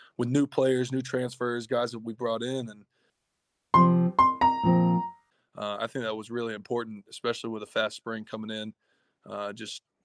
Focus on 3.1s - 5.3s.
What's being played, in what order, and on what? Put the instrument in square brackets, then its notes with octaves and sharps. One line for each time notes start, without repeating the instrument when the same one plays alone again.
[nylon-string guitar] C3 F3 C4 [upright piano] C6
[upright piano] C6
A#5
[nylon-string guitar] A#2 F3 C4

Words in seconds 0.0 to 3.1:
with new players, new transfers, guys that we brought in, and